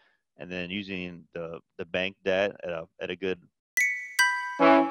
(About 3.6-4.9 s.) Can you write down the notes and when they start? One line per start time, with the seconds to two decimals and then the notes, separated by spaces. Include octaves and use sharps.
3.77 B6 C#7
4.19 B5 G6 B6
4.60 E3 C#4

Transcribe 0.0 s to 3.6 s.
and then using the, the bank debt at a, at a good